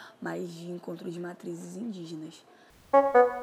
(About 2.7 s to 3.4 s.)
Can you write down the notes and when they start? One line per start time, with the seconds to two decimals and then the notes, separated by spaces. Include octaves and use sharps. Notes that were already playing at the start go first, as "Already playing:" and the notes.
2.93 C#4
3.15 B3